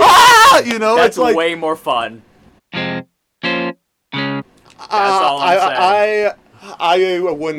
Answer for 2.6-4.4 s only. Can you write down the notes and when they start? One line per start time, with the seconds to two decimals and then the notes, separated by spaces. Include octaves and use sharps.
2.74 F2 C3 F3 G#3 C4
3.43 F3 A#3 C#4 F4 C5
4.14 C#3 G#3 C#4